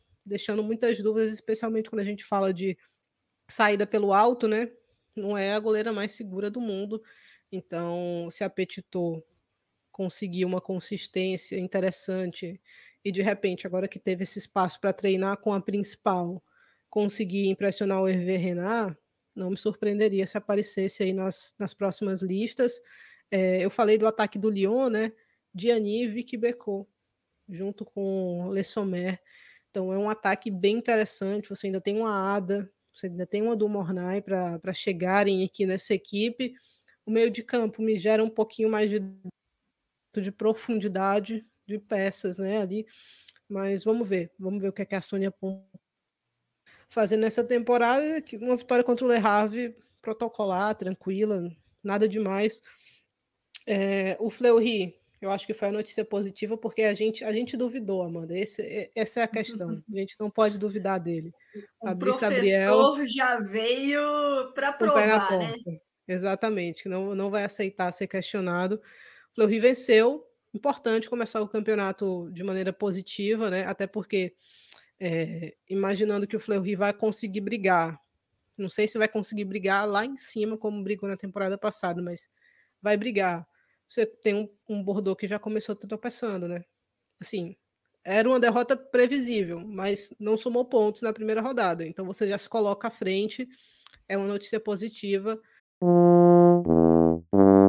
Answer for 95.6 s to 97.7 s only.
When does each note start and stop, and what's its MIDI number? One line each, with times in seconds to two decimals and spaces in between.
95.83 96.58 53
96.66 97.13 40
97.33 97.66 43